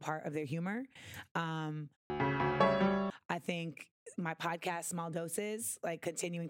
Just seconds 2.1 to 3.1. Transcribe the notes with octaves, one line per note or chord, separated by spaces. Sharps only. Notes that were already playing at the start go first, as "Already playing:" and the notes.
Already playing: D2
C#3
D2
G3 C#5 E5
G3